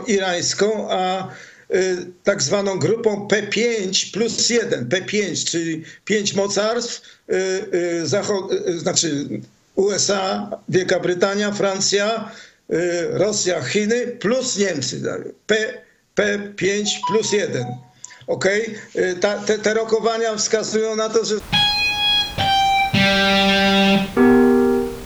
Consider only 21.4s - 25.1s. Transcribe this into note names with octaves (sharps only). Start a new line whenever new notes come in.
G#5
G5
G3
B3 G4 A#4